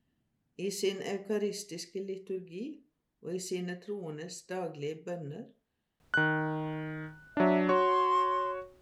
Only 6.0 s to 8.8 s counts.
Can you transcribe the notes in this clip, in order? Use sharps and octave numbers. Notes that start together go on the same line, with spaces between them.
D#3 F#6
F#3 D4 E5
F#4 C#5 C6 C#6